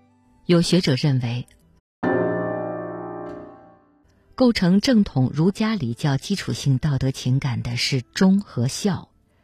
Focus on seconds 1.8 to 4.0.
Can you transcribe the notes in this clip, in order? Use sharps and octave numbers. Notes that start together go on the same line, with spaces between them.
A#1 C4 D#4 F#4 A6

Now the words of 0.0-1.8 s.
有学者认为。